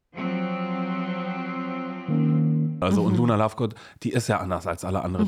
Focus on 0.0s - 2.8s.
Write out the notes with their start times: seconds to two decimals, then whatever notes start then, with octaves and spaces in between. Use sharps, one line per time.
0.15 F3 F#3 C4
2.08 D#3 A#3 C#4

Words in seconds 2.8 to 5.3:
Also Mhm. und Luna Lovegood, die ist ja anders als alle anderen.